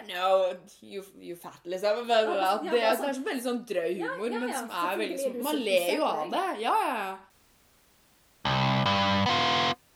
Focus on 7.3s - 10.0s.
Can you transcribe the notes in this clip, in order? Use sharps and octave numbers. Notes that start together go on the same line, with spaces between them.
C2
G2
B3 F4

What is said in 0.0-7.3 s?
No, you, you fat, liksom. Men, Ja, det, er- det er så veldig sånn drøy humor, ja, men ja, som er veldig sånn Man ler jo av det. Ja, ja, ja.